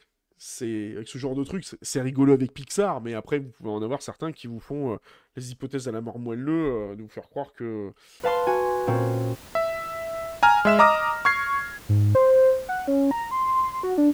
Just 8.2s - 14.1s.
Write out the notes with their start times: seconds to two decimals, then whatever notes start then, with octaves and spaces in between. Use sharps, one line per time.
8.24 B4 F5 A5 C6
8.47 F#4 G#5
8.87 A#2 C4 C#4
9.55 E5
10.43 G#5 A#5 F6
10.65 G#3 E5 E7
10.79 D#5 A#5 D6 D#6 F6 A#6
11.25 C#6 F6 G#6 C7
11.89 G#2
12.15 C5
12.69 F#5
12.88 C#4
13.11 A#5
13.31 C6
13.83 F#4
13.98 D4